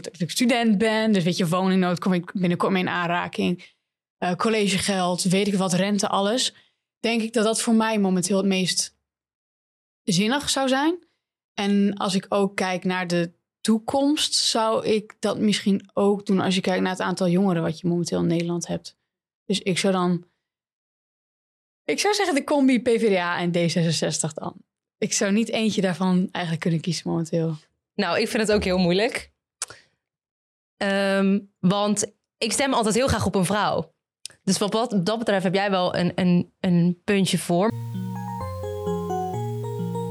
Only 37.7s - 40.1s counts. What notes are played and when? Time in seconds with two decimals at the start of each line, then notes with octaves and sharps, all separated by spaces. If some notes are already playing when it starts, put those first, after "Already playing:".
Already playing: A#2 A#4 A#5
37.94 F#3
38.16 G#5
38.28 A#5
38.41 F#2 C5 C6
38.63 G#4 G#5
38.86 F3 G#4 G#5
39.10 F#4 F#5
39.33 A#2 G#4 G#5
39.63 A#4 A#5
39.79 F3
39.95 A#4 A#5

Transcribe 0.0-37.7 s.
Dat ik student ben, dus weet je, woningnood kom ik binnenkort mee in aanraking. Eh, collegegeld, weet ik wat, rente, alles. Denk ik dat dat voor mij momenteel het meest zinnig zou zijn. En als ik ook kijk naar de toekomst, zou ik dat misschien ook doen als je kijkt naar het aantal jongeren wat je momenteel in Nederland hebt. Dus ik zou dan. Ik zou zeggen de combi PvdA en D66 dan. Ik zou niet eentje daarvan eigenlijk kunnen kiezen momenteel. Nou, ik vind het ook heel moeilijk. Ehm, want ik stem altijd heel graag op een vrouw. Dus wat dat betreft heb jij wel een, een, een puntje voor.